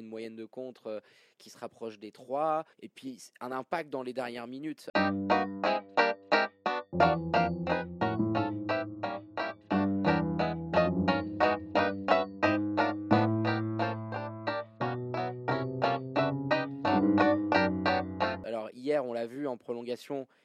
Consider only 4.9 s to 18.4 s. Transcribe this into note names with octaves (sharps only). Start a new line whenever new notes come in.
G2 G3 C4 D#4 G4
A#3 D#4 F#4 B4
G#3 C4 E4 G#4
G3 A#3 D4 G4 A#4
G#3 C4 E4 G4 A#4
B3 D4 F#4
F2
E2 D4 F#4 A#4 D5 F5
F2 A#3 D4 G4 C5 F5
C4 D#4 G#4 B4
A2 C#4 F#4 A#4
A2
G#2 C#4 F4 A4
C4 E4 G4 B4 E5
G3 A#3 C#4
G3 A#3 C#4 E4 G4
G2 A3 D4 F#4
E2 F#3 B3 D4 G4 A#4
G#3 B3 E4
F2 A3 C#4 F4 A#4 D#5
F#2
G2
G#2 C#4 F4 A#4
E3 G#3 B3 D#4 F#4
G2 G3 A#3 D#4 F#4 B4
C#4 F#4 B4 E5
G#2 C4 E4 G4 C5 D#5
F#3 A3 D4 F4 A#4
A2 F3 G#3 B3 D4
B3 D#4 G4 A#4
A#3 C#4 F4 A4 C5
D4 G4 C5
D4 G4 A#4 D5
B2 G3 A#3 C#4 F#4
F#3 B3 E4
C3 C#4 E4 G4 A#4
G3 A#3 C#4 F4 A4
C#3 D4 F#4 B4 E5
D#4 G4 B4 D#5
G#2 F#3 A3 D4
G2
G#2
D4 F#4 B4 D5
F#2 D4 G4 A#4
F#3 B3 D4 G4
F3 A3 C4 F4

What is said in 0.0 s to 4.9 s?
une moyenne de contre qui se rapproche des 3, et puis un impact dans les dernières minutes.